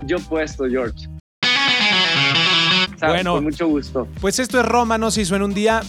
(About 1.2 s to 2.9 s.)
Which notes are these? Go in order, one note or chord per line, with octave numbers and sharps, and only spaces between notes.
B3
C#4
B3
G#3
F#3
E3
C#3
E3
F#3
E3
F#3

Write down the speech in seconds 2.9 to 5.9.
Bueno, con mucho gusto. Pues esto es Roma, no se hizo en un día.